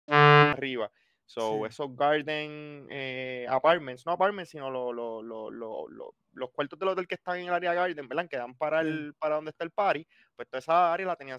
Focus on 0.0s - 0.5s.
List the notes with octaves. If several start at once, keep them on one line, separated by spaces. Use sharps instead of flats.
D3